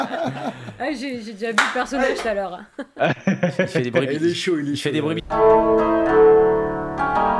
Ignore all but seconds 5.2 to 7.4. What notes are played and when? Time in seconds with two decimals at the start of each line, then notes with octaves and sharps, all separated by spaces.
5.30 D#3 A3 E4
5.50 A3
5.78 D#4 E4 C5
6.06 D3 F#3
6.98 C#4 G4
7.15 G3 A#3 D#4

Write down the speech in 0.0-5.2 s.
Ah, j'ai j'ai déjà vu le personnage tout à l'heure. Il fait des bruits, Il est chaud, il est il fait chaud, des bruits là.